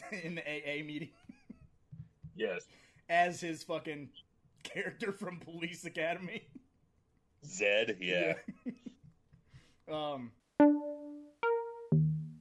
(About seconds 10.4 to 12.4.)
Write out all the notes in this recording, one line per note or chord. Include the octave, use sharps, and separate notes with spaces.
D4
A#4
D#2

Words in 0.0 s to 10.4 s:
in the AA meeting Yes, as his fucking character from Police Academy. Zed. Yeah, Um.